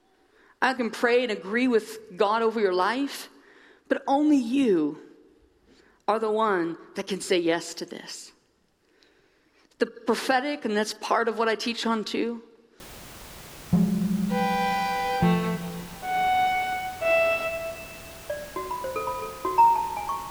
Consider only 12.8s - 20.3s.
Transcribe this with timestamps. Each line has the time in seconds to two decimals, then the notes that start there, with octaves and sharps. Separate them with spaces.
13.73 F3 F#3 G#3
14.31 B4 G5
15.22 F3 A3
16.05 F#5
17.03 E5
18.30 D5
18.56 F#4
18.71 B5
18.84 C5
18.96 A4
19.07 B5
19.22 A4
19.45 F#4
19.58 A#5
19.76 A5
19.97 G#5
20.09 C#6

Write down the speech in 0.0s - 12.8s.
I can pray and agree with God over your life, but only you are the one that can say yes to this. The prophetic, and that's part of what I teach on too,